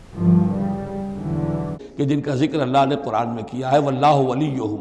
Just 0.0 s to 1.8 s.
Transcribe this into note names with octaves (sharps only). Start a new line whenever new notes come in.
G1 C2 G2 F3
C#3 G3
B1 E2 D3 E3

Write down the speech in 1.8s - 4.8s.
کہ جن کا ذکر اللہ نے قرآن میں کیا ہے، واللہ ولی